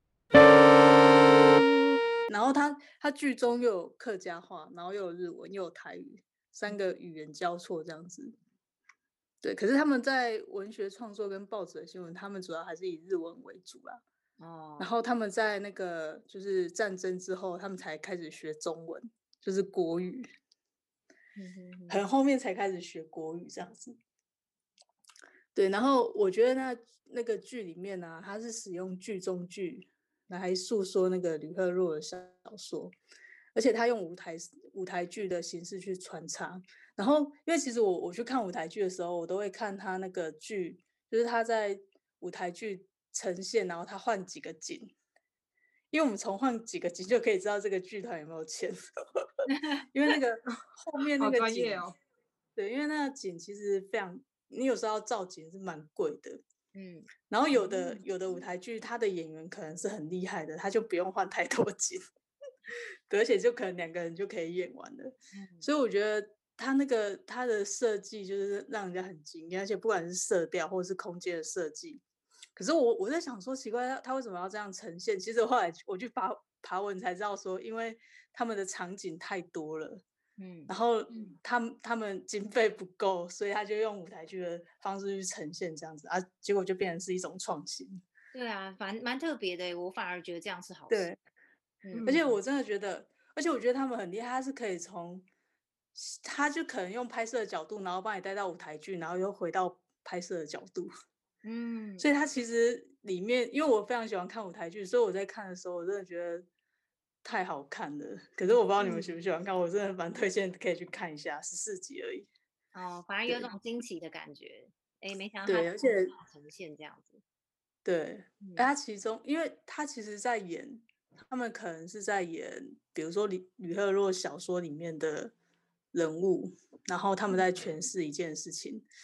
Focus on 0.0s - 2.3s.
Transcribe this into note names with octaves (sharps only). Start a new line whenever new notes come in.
D3 C#4 A4 A#4 C5 D5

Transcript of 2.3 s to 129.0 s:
然后他他剧中又有客家话，然后又有日文，又有台语，三个语言交错这样子。对，可是他们在文学创作跟报纸的新闻，他们主要还是以日文为主啦。哦，然后他们在那个就是战争之后，他们才开始学中文，就是国语。很后面才开始学国语这样子，对。然后我觉得那那个剧里面呢、啊，它是使用剧中剧来诉说那个吕赫若的小说，而且他用舞台舞台剧的形式去穿插。然后，因为其实我我去看舞台剧的时候，我都会看他那个剧，就是他在舞台剧呈现，然后他换几个景。因为我们从换几个景就可以知道这个剧团有没有钱，因为那个后面那个景，哦、对，因为那个景其实非常，你有时候要造景是蛮贵的，嗯，然后有的有的舞台剧，他的演员可能是很厉害的，他就不用换太多景，而且就可能两个人就可以演完了，嗯、所以我觉得他那个他的设计就是让人家很惊艳，而且不管是色调或者是空间的设计。可是我我在想说，奇怪，他他为什么要这样呈现？其实后来我去爬爬文才知道说，因为他们的场景太多了，嗯，然后他们他们经费不够，所以他就用舞台剧的方式去呈现这样子啊，结果就变成是一种创新。对啊，蛮蛮特别的，我反而觉得这样是好事。对，嗯，而且我真的觉得，而且我觉得他们很厉害，他是可以从，他就可能用拍摄的角度，然后帮你带到舞台剧，然后又回到拍摄的角度。嗯，所以他其实里面，因为我非常喜欢看舞台剧，所以我在看的时候，我真的觉得太好看了。可是我不知道你们喜不喜欢看，嗯、我真的蛮推荐可以去看一下，十四集而已。哦，反而有种惊奇的感觉。哎，没想到对，而且呈现这样子。对，他、嗯、其中，因为他其实在演，他们可能是在演，比如说吕吕赫若小说里面的。人物，然后他们在诠释一件事情，